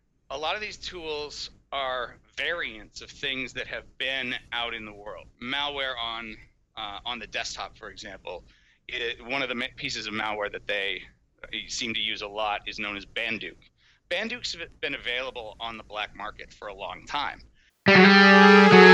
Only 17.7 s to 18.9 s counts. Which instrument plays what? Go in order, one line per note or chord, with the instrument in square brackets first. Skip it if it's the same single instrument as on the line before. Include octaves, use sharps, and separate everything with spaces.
[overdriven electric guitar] G3 [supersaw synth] G#4
[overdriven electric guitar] F#3
G3
[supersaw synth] A4
[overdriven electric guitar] F#3